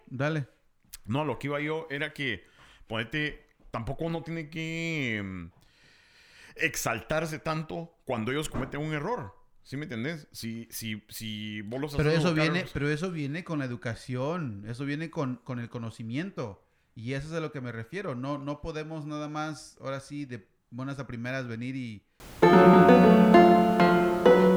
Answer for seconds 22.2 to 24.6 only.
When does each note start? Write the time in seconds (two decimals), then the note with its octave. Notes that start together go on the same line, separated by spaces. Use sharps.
22.42 F3 A4
22.53 F#3
22.63 F3
22.73 F#3
22.88 B3
23.04 A3
23.34 F4
23.80 F3
24.26 F#3 B4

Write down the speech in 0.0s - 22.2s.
Dale. No, lo que iba yo era que, ponete, tampoco uno tiene que mm, exaltarse tanto cuando ellos cometen un error. ¿Sí me entendés? Si, si, si vos los Pero eso educar- viene, pero eso viene con la educación, eso viene con, con el conocimiento. Y eso es a lo que me refiero. No, no podemos nada más, ahora sí, de buenas a primeras venir y